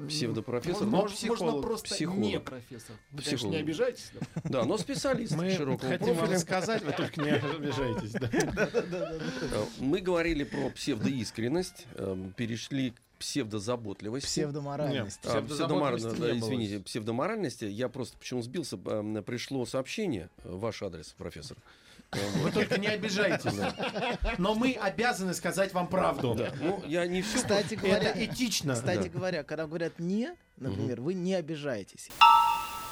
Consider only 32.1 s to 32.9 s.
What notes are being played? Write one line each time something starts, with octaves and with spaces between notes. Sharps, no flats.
A5 A#5 D6 E6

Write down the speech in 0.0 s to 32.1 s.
Псевдопрофессер. Можно, но можно психолог, просто психолог. не профессор. Вы, конечно, Психолог. не обижайтесь. да. Да, но специалист Мы широкого хотим вам профиля. рассказать, вы только не обижайтесь. да. Мы говорили про псевдоискренность, эм, перешли к псевдозаботливости. Псевдоморальность. Нет. А, Псевдозаботливости не да, извините, псевдоморальности. Я просто почему сбился, э, пришло сообщение, э, ваш адрес, профессор. Вы только не обижайтесь. Но мы обязаны сказать вам правду. Ну, я не все... Кстати говоря, Это этично. Кстати говоря, когда говорят не, например, вы не обижаетесь.